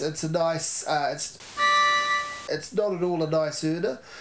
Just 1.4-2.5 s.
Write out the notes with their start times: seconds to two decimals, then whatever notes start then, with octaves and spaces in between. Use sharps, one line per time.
1.58 D5 B6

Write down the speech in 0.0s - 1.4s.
it's a nice. Uh, it's